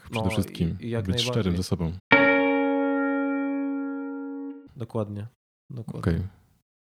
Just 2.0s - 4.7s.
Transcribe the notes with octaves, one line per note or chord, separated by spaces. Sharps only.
C#4 A#4